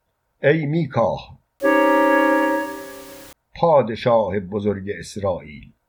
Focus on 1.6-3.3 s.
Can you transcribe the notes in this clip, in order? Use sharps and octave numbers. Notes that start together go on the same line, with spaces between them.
C4 C#4 D#4 G4 C#5